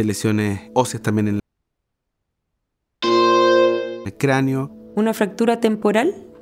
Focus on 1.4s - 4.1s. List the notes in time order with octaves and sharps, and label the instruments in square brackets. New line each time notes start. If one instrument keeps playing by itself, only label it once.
[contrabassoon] A#2 [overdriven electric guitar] C5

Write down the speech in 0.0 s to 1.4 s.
lesiones óseas también en